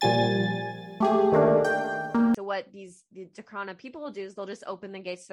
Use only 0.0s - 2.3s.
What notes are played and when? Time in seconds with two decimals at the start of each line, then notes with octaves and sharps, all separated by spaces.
0.01 A#2 F3 G3 G#5 A6
1.00 A3 G4 G#4
1.32 D#3 A3 A#3 D4
1.64 G5
2.15 A#3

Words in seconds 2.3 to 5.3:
So what these the Turkana people will do is they'll just open the gates to